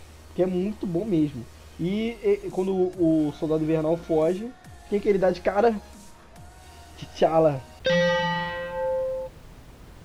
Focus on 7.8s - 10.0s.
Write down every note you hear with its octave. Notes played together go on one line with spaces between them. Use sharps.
C5 A5